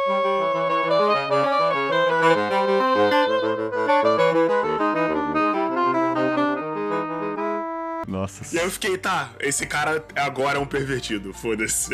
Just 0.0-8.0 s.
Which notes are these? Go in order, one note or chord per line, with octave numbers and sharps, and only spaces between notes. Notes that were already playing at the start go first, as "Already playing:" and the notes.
Already playing: C#5
G3
G3
E3
E3
E3 C#5
E3
D5
G#3
D#5
C#3
C#3 D5
C#4
D5
E3
C#3 C#5
E3 C5
E3
B4
E3
G#2 C5
G3
G3
C4
G#2
D4
A2
A2
A2
A2 B4
D4 C#5
A2 D5
E3 C#5
E3
G#3 B4
D#2 A4
G#3 D#4
E3 D#4
D#2
D4
D#2
D#4
G#3
G3 E4
C3 F4
C3
C3 E4
C3 D#4
C3
D4
C3
D#4
D#3
G#3
E3
E3
G#3
G#3 E4